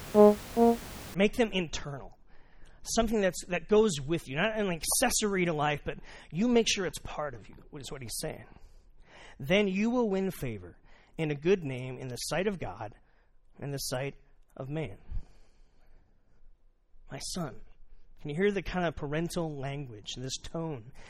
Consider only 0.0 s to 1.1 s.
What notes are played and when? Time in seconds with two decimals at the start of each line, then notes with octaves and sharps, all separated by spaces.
0.15 G#3
0.57 A#3